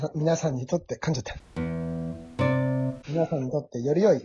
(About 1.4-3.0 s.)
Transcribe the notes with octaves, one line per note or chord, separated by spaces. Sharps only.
E2
C3 D5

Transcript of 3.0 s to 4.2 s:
皆さんにとってより良い。